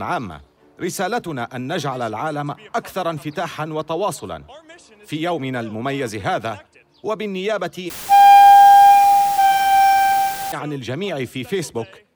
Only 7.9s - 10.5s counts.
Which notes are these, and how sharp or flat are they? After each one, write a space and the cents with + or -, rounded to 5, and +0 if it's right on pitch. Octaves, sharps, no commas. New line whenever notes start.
G5 +40
G5 +0